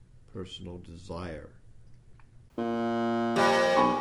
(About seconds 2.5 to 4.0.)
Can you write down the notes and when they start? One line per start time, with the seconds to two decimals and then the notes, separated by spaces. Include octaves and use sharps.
2.58 A#2
3.36 F2 G3 D5 D#5
3.77 B1 G#5 B5 C#6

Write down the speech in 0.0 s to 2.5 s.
personal desire.